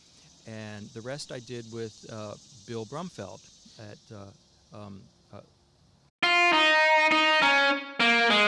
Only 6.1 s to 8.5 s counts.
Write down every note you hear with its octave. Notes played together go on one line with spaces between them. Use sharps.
F4
D#4
D#4
C#4
A#3
G#3